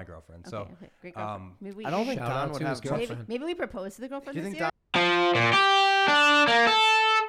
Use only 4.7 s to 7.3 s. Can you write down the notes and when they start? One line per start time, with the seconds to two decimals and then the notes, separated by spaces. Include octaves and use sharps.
4.96 F3
5.35 A#2
5.53 G4
6.08 D4
6.48 A#3
6.67 A4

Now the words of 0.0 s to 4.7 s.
my girlfriend. So okay, great girlfriend. um, maybe we, I don't think Don would have his trouble. maybe, girlfriend. maybe we propose to the girlfriend Do you this think year.